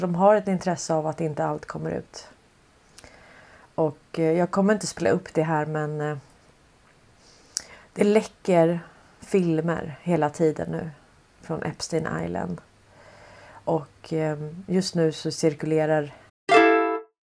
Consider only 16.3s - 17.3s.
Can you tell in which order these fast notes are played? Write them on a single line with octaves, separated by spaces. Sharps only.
G4 F5 A4 E4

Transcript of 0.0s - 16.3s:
de har ett intresse av att inte allt kommer ut. Och eh, jag kommer inte spela upp det här men eh, det läcker filmer hela tiden nu från Epstein Island. Och eh, just nu så cirkulerar